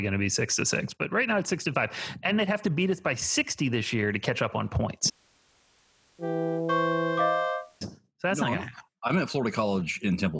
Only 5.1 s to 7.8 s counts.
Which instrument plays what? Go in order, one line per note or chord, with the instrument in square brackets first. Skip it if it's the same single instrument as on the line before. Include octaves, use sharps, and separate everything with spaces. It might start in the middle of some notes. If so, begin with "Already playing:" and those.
[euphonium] E3 [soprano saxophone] G4
[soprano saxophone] C5 [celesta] C#6
[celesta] D#5 F5 D6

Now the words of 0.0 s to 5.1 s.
going to be six to six. But right now, it's six to five, and they'd have to beat us by sixty this year to catch up on points.